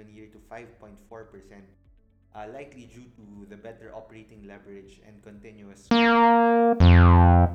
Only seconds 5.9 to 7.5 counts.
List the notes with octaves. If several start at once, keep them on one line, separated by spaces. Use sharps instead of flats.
A#3
F2